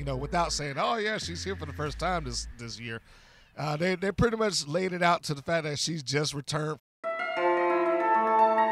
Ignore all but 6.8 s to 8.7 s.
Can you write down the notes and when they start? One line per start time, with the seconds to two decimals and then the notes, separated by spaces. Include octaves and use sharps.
7.04 E5
7.19 F5
7.37 F3
7.57 D#5
7.70 E4
7.86 E5
8.00 A4
8.14 A3
8.27 A5
8.39 A5
8.58 A#5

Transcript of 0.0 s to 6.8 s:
know, without saying, "Oh yeah, she's here for the first time this this year." Uh, they they pretty much laid it out to the fact that she's just returned